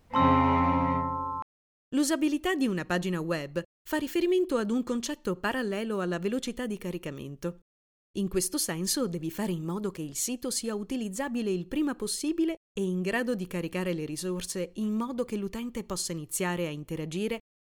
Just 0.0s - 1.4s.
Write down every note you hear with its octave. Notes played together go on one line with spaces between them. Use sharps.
F2 C#3 C4 A5 C6 E6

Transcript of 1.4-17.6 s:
L'usabilità di una pagina web fa riferimento ad un concetto parallelo alla velocità di caricamento. In questo senso devi fare in modo che il sito sia utilizzabile il prima possibile e in grado di caricare le risorse in modo che l'utente possa iniziare a interagire